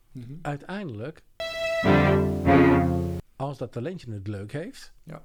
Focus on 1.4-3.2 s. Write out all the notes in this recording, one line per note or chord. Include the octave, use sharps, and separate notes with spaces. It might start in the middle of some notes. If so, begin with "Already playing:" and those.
Already playing: E5
F2 D3 G3
F2 C#3 F3